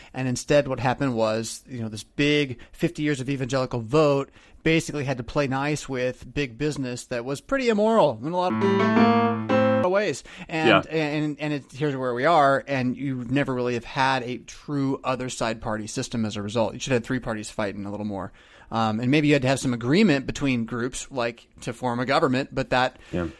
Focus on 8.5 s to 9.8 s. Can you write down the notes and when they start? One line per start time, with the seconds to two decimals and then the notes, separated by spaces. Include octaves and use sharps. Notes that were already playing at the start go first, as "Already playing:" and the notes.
Already playing: A2
8.61 G3
8.79 A3
8.96 A2 A#3
9.49 A2 C4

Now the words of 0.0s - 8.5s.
And instead, what happened was, you know, this big 50 years of evangelical vote basically had to play nice with big business that was pretty immoral in a lot